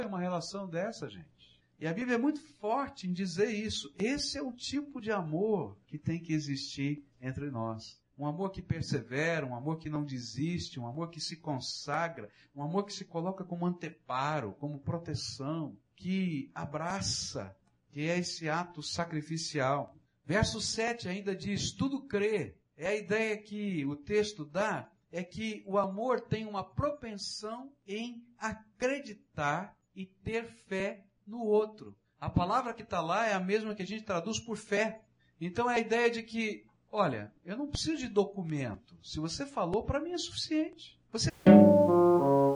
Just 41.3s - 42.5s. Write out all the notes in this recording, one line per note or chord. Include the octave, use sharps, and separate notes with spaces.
G#2 F#3 D4
F3
C#3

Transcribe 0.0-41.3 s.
uma relação dessa, gente? E a Bíblia é muito forte em dizer isso. Esse é o tipo de amor que tem que existir entre nós. Um amor que persevera, um amor que não desiste, um amor que se consagra, um amor que se coloca como anteparo, como proteção, que abraça, que é esse ato sacrificial. Verso 7 ainda diz, tudo crê. É a ideia que o texto dá é que o amor tem uma propensão em acreditar e ter fé no outro. A palavra que está lá é a mesma que a gente traduz por fé. Então é a ideia de que, olha, eu não preciso de documento. Se você falou, para mim é suficiente. Você